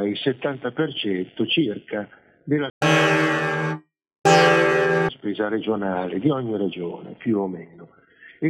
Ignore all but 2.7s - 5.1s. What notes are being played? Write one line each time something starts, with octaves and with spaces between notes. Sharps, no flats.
D#2 D3
E2 D3 G4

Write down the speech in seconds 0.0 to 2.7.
il 70% circa della